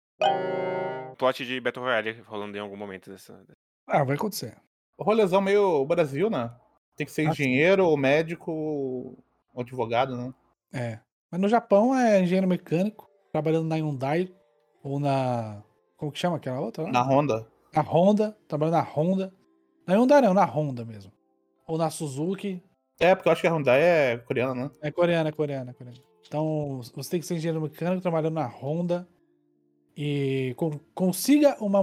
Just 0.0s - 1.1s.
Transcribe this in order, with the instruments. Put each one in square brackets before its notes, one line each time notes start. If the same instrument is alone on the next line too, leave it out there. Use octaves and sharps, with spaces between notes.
[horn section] C3 D#3 [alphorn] F#3 [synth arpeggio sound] D#5 F#5 G5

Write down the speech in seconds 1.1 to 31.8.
plot de Battle Royale rolando em algum momento dessa. Ah, vai acontecer. O rolezão meio Brasil, né? Tem que ser Ah, sim. engenheiro, ou médico, ou advogado, né? É. Mas no Japão é engenheiro mecânico, trabalhando na Hyundai ou na. Como que chama aquela outra? lá? Na Honda. Na Honda, trabalhando na Honda. Na Hyundai não, na Honda mesmo. Ou na Suzuki. É, porque eu acho que a Hyundai é coreana, né? É coreana, é coreana, é coreana. Então, você tem que ser engenheiro mecânico trabalhando na Honda e con- consiga uma